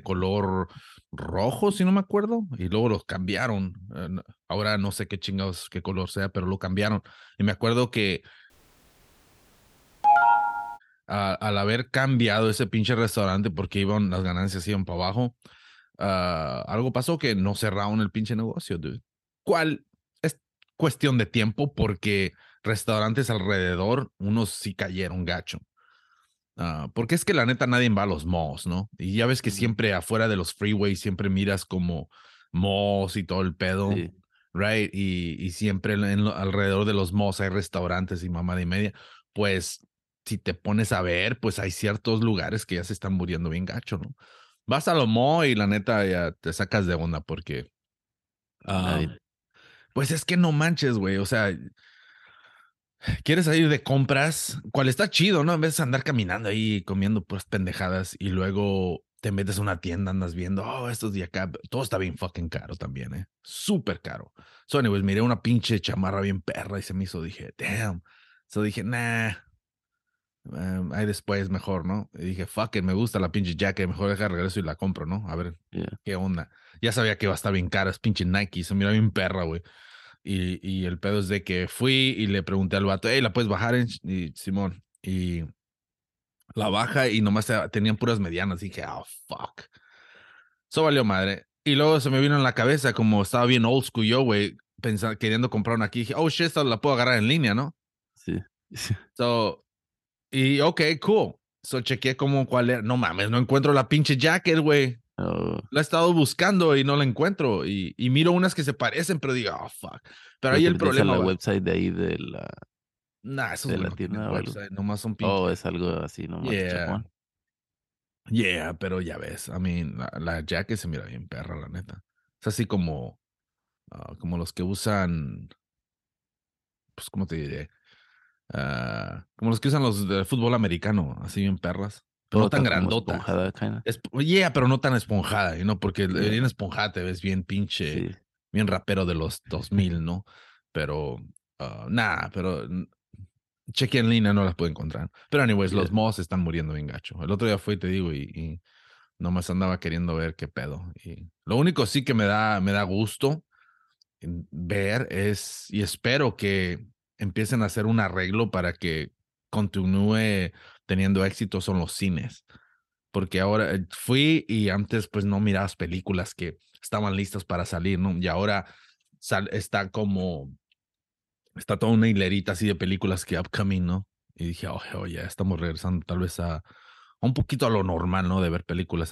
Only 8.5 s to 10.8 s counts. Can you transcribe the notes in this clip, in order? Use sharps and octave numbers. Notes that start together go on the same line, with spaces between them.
G#5
F5
F6
A#5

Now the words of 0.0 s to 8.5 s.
color rojo, si no me acuerdo, y luego los cambiaron. Eh, Ahora no sé qué chingados, qué color sea, pero lo cambiaron. Y me acuerdo que